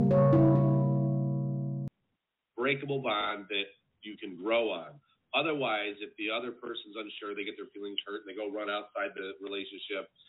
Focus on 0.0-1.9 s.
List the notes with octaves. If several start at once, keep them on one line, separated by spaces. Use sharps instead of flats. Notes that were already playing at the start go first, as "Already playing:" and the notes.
Already playing: C#3 G3 A#3
C#5
E4
E4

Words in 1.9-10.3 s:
unbreakable bond that you can grow on. Otherwise, if the other person's unsure, they get their feelings hurt, and they go run outside the relationship,